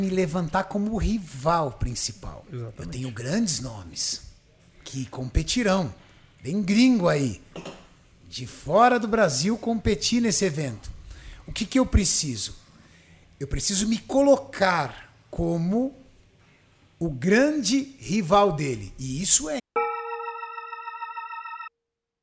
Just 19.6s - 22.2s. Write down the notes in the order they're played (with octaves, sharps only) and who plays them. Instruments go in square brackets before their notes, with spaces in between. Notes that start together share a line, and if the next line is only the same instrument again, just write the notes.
[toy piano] A#4 G#5 [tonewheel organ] A#5 E6